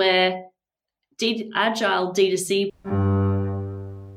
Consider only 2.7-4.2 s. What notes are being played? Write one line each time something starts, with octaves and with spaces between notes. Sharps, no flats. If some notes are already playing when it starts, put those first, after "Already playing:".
G2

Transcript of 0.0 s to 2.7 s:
where Agile D2C